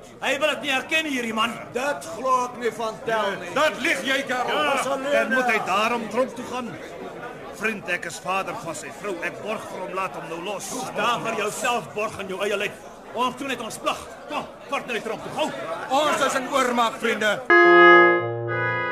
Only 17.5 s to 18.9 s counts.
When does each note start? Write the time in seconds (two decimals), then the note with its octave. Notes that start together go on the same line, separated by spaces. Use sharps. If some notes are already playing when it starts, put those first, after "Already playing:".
Already playing: F4 G#4
17.64 F3
17.92 A#2
18.20 A#2
18.48 F2 G#4 B4